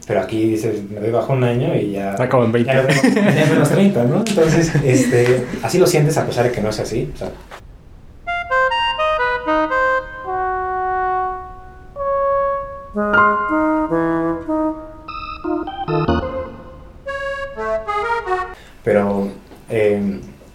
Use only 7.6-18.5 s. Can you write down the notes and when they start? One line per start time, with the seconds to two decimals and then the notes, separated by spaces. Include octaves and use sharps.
8.27 F5
8.51 C5
8.71 A#5
8.99 D#5
9.19 B4
9.47 D#4
9.70 C5
10.27 F#4
11.98 C#5
12.94 G#3
13.13 C6 F6
13.49 D#4
13.90 E3
14.47 D#4
15.08 D#6 E6
15.44 D#4 F4
15.67 G5
15.88 D#3 F4 A4 D#6 E6
16.08 E2 A#3 C#4 F4 D#6 F#6
16.22 C5
17.07 C#5
17.56 A3
17.87 G#4
18.03 A#4
18.26 F#4